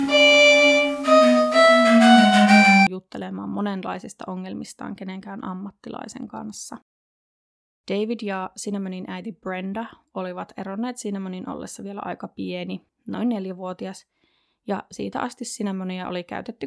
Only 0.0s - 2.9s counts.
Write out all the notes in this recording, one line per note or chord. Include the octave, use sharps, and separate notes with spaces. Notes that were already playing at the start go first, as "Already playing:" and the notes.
Already playing: C#4
D5
C4 D#5
B3
C4 E5
B3
A#3
A#3 F#5
G#3
G#3
G#3 G5
G3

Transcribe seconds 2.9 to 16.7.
juttelemaan monenlaisista ongelmistaan kenenkään ammattilaisen kanssa. David ja Cinnamonin äiti Brenda olivat eronneet Cinnamonin ollessa vielä aika pieni, noin neljävuotias, ja siitä asti Cinnamonia oli käytetty